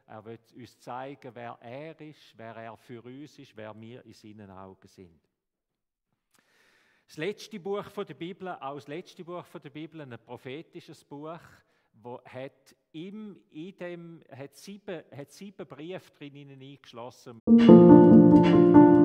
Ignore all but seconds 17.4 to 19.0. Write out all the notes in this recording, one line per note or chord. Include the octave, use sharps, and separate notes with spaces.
A#3
F3
D4
F3
D4
F4
D4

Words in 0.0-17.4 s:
Er wird uns zeigen, wer er ist, wer er für uns ist, wer wir in seinen Augen sind. Das letzte Buch der Bibel, auch das letzte Buch der Bibel, ein prophetisches Buch, wo hat im, in dem, hat sieben, hat sieben Briefe drin eingeschlossen.